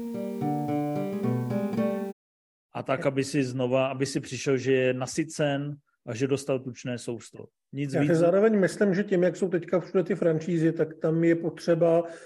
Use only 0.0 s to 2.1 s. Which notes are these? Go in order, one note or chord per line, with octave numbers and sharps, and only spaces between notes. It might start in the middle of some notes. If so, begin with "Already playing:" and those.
Already playing: A#3
G3
D3
D3
G3
G#3
B2 A3
G3 G#3
G#3
G3 A3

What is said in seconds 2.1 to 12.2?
A tak, aby si znova, aby si přišel, že je nasycen a že dostal tučné sousto. Nic Já víc. zároveň myslím, že tím, jak jsou teďka všude ty franšízy, tak tam je potřeba,